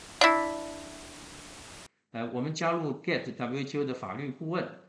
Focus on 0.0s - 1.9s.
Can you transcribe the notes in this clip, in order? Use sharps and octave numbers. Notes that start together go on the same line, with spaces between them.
D4 E4